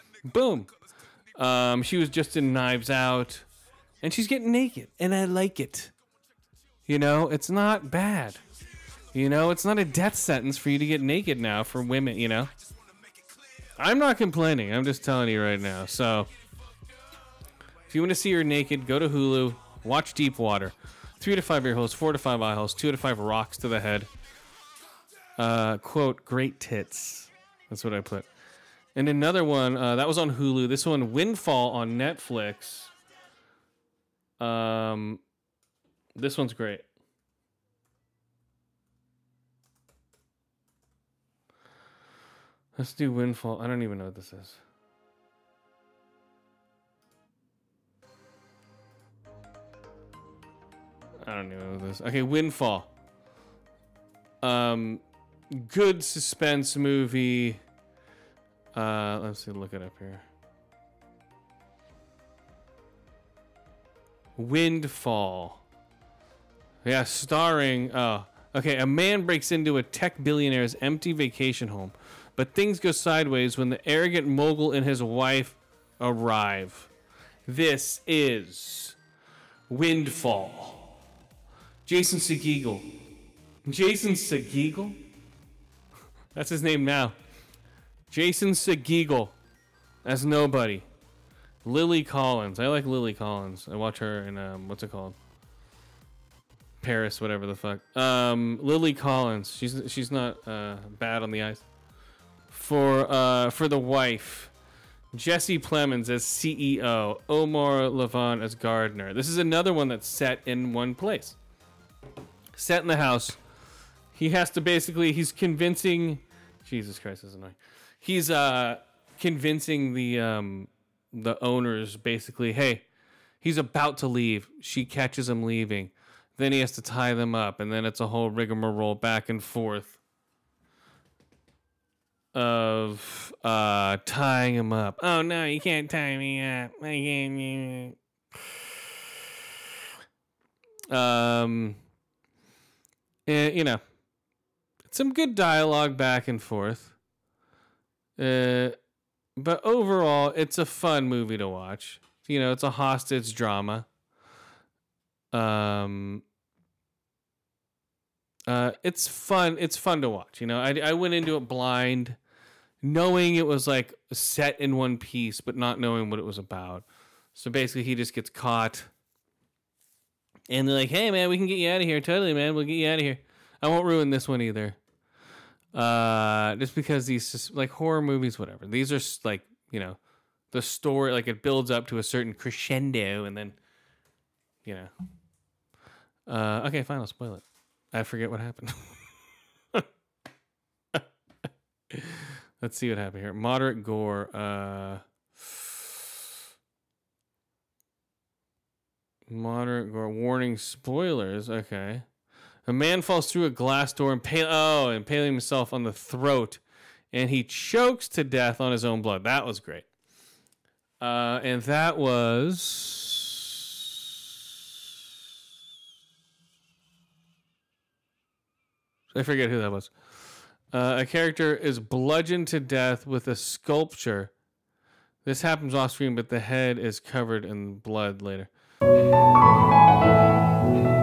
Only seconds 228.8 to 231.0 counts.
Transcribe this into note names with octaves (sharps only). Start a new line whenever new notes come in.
B2 C#5
A5
C#6
A2 E3 B5
B5
G#5
F#5
A2 E3 E5
B2
E5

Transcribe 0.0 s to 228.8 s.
Boom. Um, she was just in Knives Out. And she's getting naked. And I like it. You know, it's not bad. You know, it's not a death sentence for you to get naked now for women, you know? I'm not complaining. I'm just telling you right now. So, if you want to see her naked, go to Hulu, watch Deep Water. Three to five ear holes, four to five eye holes, two to five rocks to the head. Uh, quote, great tits. That's what I put. And another one, uh, that was on Hulu. This one, Windfall on Netflix. Um, this one's great. Let's do Windfall. I don't even know what this is. I don't even know this. Okay, Windfall. Um, good suspense movie. Uh, let's see. Look it up here. Windfall. Yeah, starring. Oh, okay. A man breaks into a tech billionaire's empty vacation home, but things go sideways when the arrogant mogul and his wife arrive. This is Windfall. Jason Segel. Jason Segel? That's his name now. Jason Segel as nobody. Lily Collins. I like Lily Collins. I watch her in um, what's it called? Paris, whatever the fuck. Um, Lily Collins. She's she's not uh, bad on the ice. For uh, for the wife, Jesse Plemons as CEO, Omar Levon as gardener. This is another one that's set in one place. Set in the house. He has to basically he's convincing Jesus Christ, is annoying. He's uh convincing the um the owners basically, hey, he's about to leave. She catches him leaving. Then he has to tie them up, and then it's a whole rigmarole back and forth of uh, tying him up. Oh no, you can't tie me up. I can't. Um, and, you know, some good dialogue back and forth. Uh, but overall, it's a fun movie to watch. You know, it's a hostage drama. Um, uh, it's fun. It's fun to watch. You know, I, I went into it blind, knowing it was like set in one piece, but not knowing what it was about. So basically, he just gets caught, and they're like, "Hey, man, we can get you out of here. Totally, man, we'll get you out of here. I won't ruin this one either." Uh, just because these just, like horror movies, whatever. These are like you know, the story like it builds up to a certain crescendo, and then you know. Uh, okay, fine. I'll spoil it. I forget what happened. Let's see what happened here. Moderate gore. Uh, moderate gore. Warning spoilers. Okay. A man falls through a glass door and pale oh, impaling himself on the throat, and he chokes to death on his own blood. That was great. Uh, and that was I forget who that was. Uh, a character is bludgeoned to death with a sculpture. This happens off screen, but the head is covered in blood later.